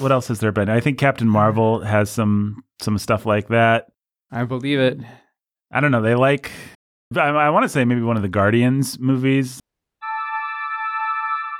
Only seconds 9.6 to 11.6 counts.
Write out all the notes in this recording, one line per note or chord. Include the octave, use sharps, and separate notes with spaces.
A5 D6 E6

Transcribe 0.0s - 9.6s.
What else has there been? I think Captain Marvel has some some stuff like that. I believe it. I don't know. They like. I, I want to say maybe one of the Guardians movies.